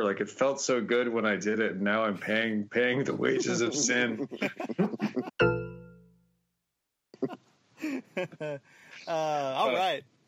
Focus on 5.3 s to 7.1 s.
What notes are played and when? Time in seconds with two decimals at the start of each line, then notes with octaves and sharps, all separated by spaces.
5.39 B1 F3 A4 B4 F6 E7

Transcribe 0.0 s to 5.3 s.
Like it felt so good when I did it, and now I'm paying paying the wages of sin.